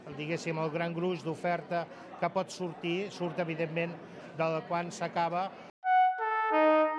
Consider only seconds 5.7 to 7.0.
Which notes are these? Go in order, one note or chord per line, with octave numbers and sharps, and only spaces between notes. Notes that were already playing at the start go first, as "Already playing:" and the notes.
F#5
A4
D#4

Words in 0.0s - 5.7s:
Diguéssim, el gran gruix d'oferta que pot sortir, surt evidentment de quan s'acaba